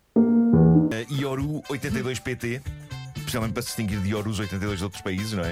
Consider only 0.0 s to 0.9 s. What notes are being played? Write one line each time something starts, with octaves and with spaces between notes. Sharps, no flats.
A#3
E2
D#4